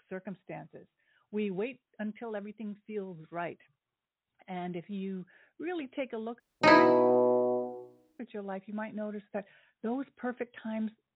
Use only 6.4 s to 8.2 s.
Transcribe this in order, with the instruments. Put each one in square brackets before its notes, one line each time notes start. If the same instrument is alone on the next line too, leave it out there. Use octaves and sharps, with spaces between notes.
[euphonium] B2 [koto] D#4 E4